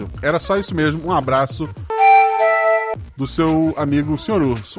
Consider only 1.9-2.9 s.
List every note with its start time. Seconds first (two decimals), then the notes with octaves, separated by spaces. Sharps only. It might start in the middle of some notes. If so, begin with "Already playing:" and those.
Already playing: A4
1.99 G5
2.39 A4 E5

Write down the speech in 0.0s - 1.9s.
era- só isso mesmo. Um abraço